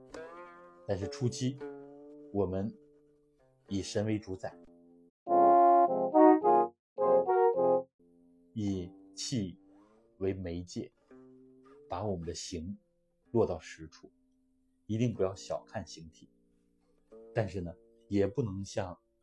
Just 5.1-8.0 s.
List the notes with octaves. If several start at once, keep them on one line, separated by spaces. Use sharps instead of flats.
F2 C#3 G#3 C4 C#4 F4
C3 F3 G#3 C4
D#4 F#4
F#2 D#3 F#3 A#3 F4 G#4
F2 C3 F#3 A#3 G#4 C5
F#4 A#4
F2 C3 F3 C4 G#4 C5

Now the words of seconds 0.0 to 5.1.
但是初期我们以神为主宰，